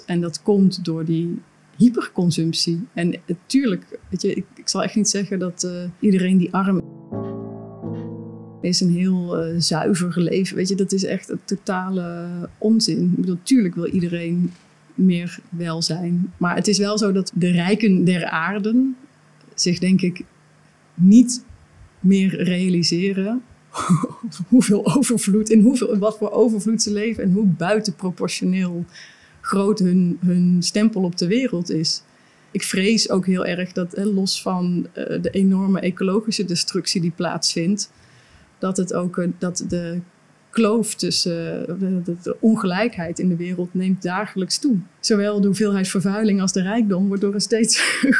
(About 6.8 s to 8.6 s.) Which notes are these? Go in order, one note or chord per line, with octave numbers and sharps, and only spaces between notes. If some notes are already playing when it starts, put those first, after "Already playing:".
Already playing: C#3 E3 A3
A1 A2 G3 C#4 G4
A2 E3 A#3